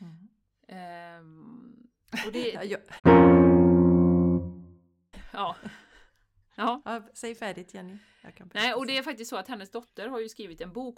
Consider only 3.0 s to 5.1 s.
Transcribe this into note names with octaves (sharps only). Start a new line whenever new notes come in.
F2 F3 C#4 A#4